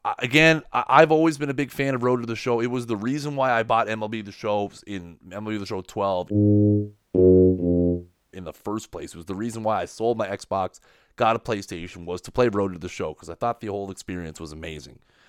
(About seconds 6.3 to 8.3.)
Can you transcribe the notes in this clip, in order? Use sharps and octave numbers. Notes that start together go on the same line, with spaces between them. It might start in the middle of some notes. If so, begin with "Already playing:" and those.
Already playing: G#2
F#2
F2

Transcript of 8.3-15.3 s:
in the first place. It was the reason why I sold my Xbox, got a PlayStation, was to play Road to the Show because I thought the whole experience was amazing.